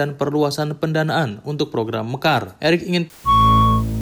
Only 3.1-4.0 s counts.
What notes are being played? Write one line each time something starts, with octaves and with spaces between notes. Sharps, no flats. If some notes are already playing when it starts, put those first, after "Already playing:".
A1 C#6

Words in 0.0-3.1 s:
dan perluasan pendanaan untuk program Mekar. Erick ingin